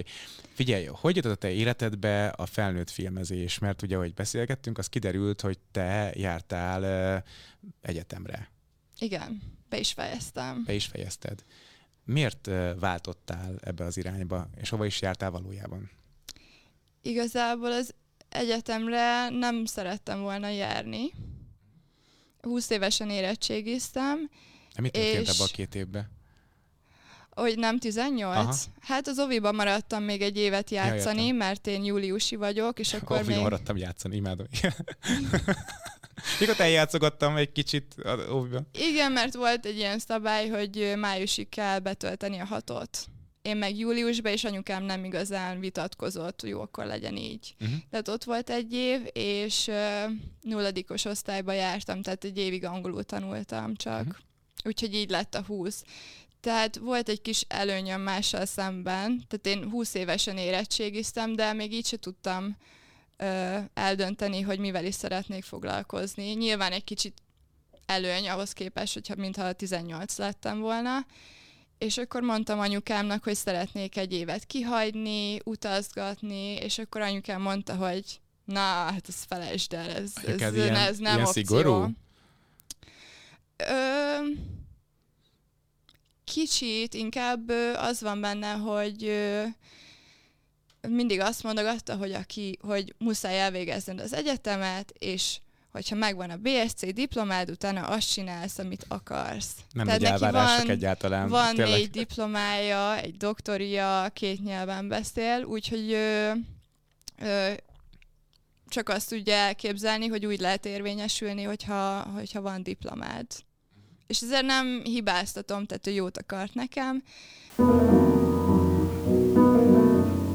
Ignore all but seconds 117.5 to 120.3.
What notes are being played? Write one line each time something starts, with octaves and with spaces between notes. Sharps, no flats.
F1 B3
A#3
A3
F2 C3 D#3 F#3 A#3
F1
F2 C3 D#3 F#3
B1
B2 F#3
B1 B3
A#3
B2 F#3
A3
F#1